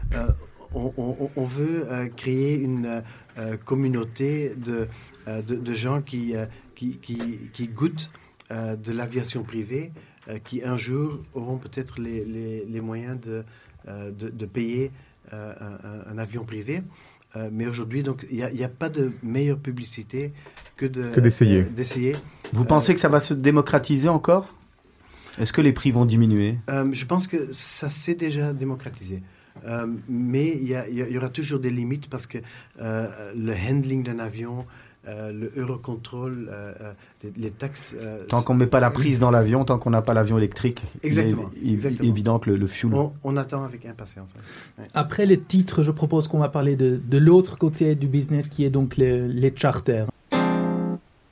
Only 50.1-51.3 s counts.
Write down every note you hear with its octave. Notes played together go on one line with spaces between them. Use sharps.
F3 G#3 C4 D4